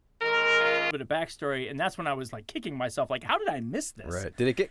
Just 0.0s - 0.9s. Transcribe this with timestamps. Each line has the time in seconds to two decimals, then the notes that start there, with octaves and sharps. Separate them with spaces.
0.21 D#2 D#3 G#3 C#4 A#4
0.61 F4